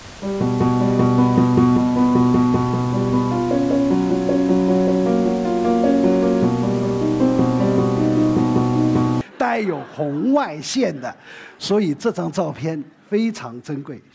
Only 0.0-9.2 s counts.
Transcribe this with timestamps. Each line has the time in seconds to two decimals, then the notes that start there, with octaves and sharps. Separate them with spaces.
0.22 G3
0.41 B2
0.60 B2
0.80 G3
0.99 B2
1.18 B3
1.37 B2
1.57 B2
1.76 B2
1.96 B3
2.15 B2
2.34 B2
2.54 B2
2.74 B2
2.92 G3
3.13 B3
3.31 F4
3.51 C#4
3.71 C#4
3.90 F#3
4.10 F#3
4.29 C#4
4.49 F#3
4.68 F#3
4.87 C#4
5.06 A#3
5.26 F#3
5.45 F4
5.64 A#3
5.84 C#4
6.04 F#3
6.22 A#3
6.42 B2
6.62 G3
6.82 G3
7.01 D#4
7.20 C4
7.39 B2
7.59 G3
7.78 B2
7.97 D#4
8.17 D#4
8.36 B2
8.56 B2
8.75 D#4
8.95 B2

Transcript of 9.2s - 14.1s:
带有红外线的，所以这张照片非常珍贵。